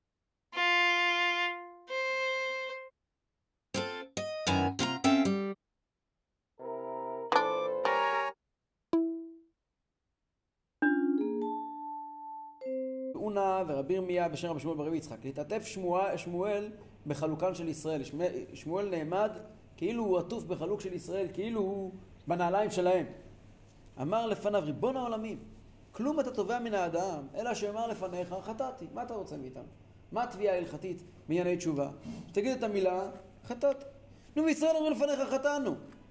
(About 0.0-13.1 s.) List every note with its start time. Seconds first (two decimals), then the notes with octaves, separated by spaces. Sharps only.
0.54 F4
1.89 C5
3.74 C4 F4 A4
4.17 D#5
4.47 F#2 D#3 B3 E4 G#5 A#5
4.79 C3 F4 F5 A#5
5.04 C4 C#4 A4 E5 F5 G5
5.25 G3
6.60 C3 E4 A#4
7.32 A#2 E3 D4 A4 B4 C5 D6
7.85 G3 G4 A#4 C#5 G#5 A#5
8.93 E4
10.82 C#4 D4 F4
11.18 A#3 G#4
11.42 A5
12.61 C4 C5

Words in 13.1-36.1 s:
אונה ורבי ירמיה בשם רבי שמואל ברבי יצחק. להתעטף שמואל, בחלוקן של ישראל. שמואל, נעמד כאילו הוא עטוף בחלוק של ישראל, כאילו הוא בנעליים שלהם. אמר לפניו, ריבון העולמים, כלום אתה תובע מן האדם, אלא שאמר לפניך, חטאתי. מה אתה רוצה מאיתנו? מה התביעה ההלכתית מענייני תשובה? שתגיד את המילה, חטאת. נו, בישראל אומרים לפניך, חטאנו.